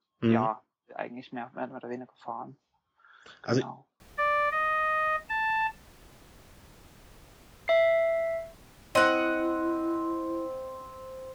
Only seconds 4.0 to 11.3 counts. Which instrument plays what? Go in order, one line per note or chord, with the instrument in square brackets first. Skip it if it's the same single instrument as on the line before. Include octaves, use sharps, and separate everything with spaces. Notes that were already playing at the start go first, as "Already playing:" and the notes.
[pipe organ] D5
D#5
A5
[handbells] E5 C7
[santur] C4 [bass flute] E4 [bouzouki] D#5 F#5